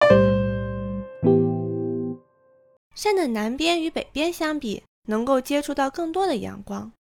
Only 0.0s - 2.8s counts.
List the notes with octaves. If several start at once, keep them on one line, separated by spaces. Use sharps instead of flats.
D5
B1 A2 G3 C5
A2 E3 B3 E4 G4